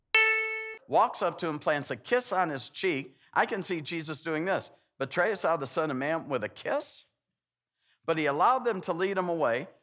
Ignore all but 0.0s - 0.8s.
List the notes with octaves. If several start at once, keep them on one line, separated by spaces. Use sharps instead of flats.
A4